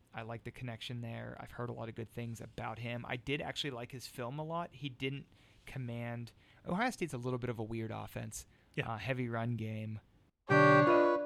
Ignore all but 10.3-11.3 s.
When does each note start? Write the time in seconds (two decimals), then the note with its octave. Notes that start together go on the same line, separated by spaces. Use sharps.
10.50 B1 D3 D4 G4 C#5 G5
10.87 F4 B4 D#5